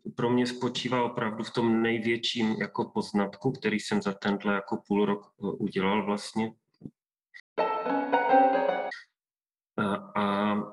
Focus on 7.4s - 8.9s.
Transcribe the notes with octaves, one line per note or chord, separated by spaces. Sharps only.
A4 D#5 A5
B3 C#4
B4 F#5 A#5
C4 C#4 G4 C5
G#4 C#5 D5
D5 F#5